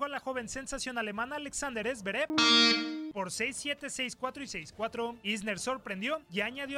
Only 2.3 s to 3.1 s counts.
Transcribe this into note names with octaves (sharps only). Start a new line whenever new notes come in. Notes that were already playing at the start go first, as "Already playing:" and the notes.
Already playing: D#4
A#3